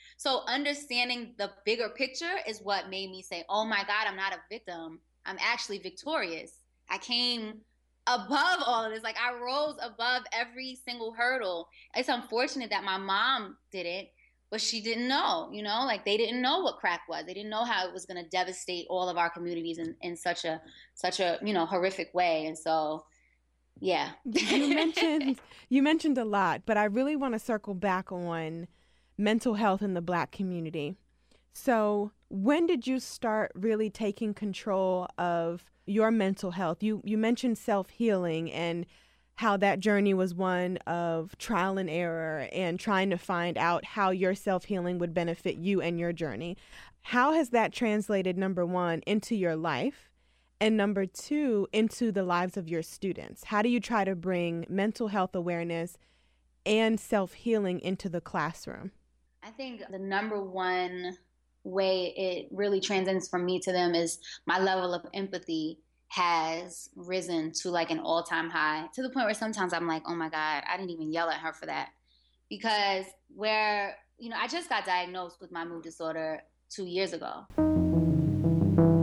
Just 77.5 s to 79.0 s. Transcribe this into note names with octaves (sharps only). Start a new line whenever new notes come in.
F2 D#4
F2
E3
C#3
G2
E3
G2
E3